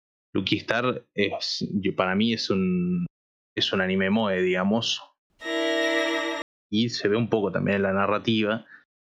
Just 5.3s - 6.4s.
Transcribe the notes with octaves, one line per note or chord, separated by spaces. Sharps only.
D4 E4 A#4 A#6